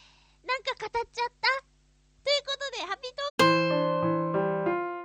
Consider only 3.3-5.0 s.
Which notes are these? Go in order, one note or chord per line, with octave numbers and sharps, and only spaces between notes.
E3 C5
D4
E3
G3
F4